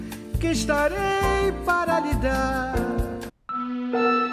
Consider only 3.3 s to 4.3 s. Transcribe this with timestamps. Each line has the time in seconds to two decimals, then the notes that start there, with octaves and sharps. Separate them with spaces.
3.49 B3 E6
3.93 A#4 F#5 A5 E6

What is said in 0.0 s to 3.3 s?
que estarei para lhe dar